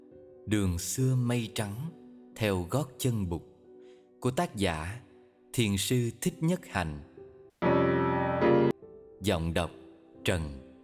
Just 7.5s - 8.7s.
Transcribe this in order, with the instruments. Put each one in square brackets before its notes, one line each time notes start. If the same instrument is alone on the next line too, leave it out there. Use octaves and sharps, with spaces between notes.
[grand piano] F2 C3 G3 C#4
C#3 G3 A#3 F4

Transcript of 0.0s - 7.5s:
Đường xưa mây trắng theo gót chân bục Của tác giả, Thiền sư Thích Nhất Hạnh.